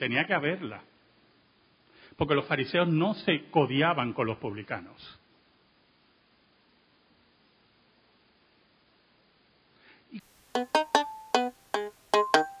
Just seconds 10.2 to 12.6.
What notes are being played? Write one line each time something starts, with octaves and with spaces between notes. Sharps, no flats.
B3
D#4
D4
B3
G#3
G#3
D#3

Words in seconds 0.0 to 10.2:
tenía que haberla. Porque los fariseos no se codiaban con los publicanos. ¿Y